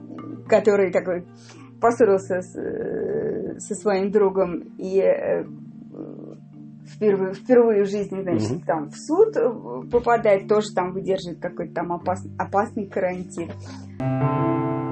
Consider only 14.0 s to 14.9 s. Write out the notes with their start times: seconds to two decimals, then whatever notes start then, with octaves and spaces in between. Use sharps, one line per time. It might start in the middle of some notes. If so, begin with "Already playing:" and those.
Already playing: C3
14.21 D3
14.38 E3